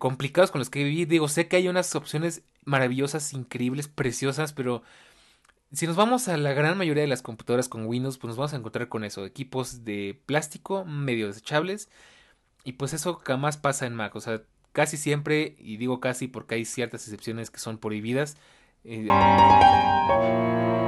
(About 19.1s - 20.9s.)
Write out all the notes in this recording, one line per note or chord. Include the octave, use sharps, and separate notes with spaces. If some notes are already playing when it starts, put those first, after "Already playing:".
Already playing: G2 G3 C#4 A#5 C6
A#5
A#5
G#5
G5
G#5
A#2 F3 A#3 E4 C#5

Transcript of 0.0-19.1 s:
complicados con los que viví. Digo, sé que hay unas opciones maravillosas, increíbles, preciosas, pero si nos vamos a la gran mayoría de las computadoras con Windows, pues nos vamos a encontrar con eso, equipos de plástico medio desechables. Y pues eso jamás pasa en Mac, o sea, casi siempre, y digo casi porque hay ciertas excepciones que son prohibidas, eh,